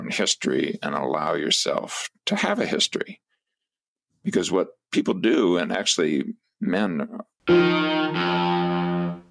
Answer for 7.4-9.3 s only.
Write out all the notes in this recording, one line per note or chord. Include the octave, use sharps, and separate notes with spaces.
D#3 F3
F2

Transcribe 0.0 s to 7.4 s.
own history and allow yourself to have a history. Because what people do, and actually men